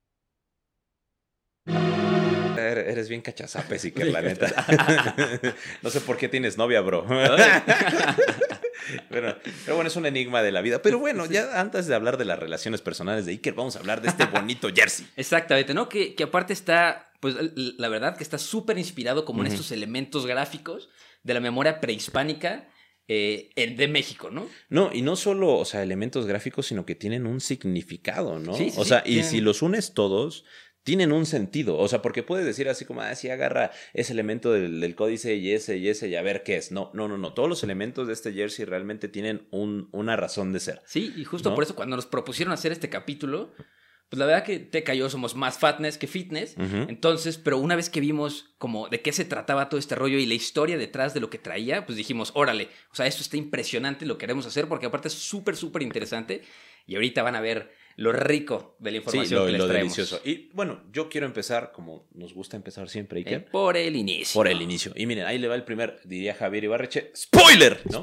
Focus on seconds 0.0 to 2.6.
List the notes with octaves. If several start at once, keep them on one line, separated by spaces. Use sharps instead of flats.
G#2 E3 F4 F#4 D#5 F5